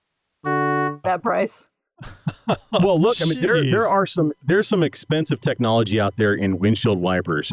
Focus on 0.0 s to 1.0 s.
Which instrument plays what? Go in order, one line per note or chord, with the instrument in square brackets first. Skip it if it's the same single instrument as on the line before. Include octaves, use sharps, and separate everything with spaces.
[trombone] D3 [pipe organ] F#4